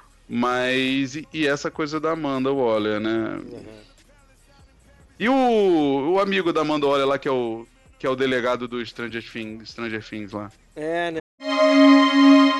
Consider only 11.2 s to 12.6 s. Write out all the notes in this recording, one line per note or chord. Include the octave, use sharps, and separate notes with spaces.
C#4 D#5 C6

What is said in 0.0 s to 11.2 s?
mas. E, e essa coisa da Amanda Waller, né? E o, o amigo da Amanda Waller lá, que é o, que é o delegado do Stranger Things, Stranger Things lá. É, né?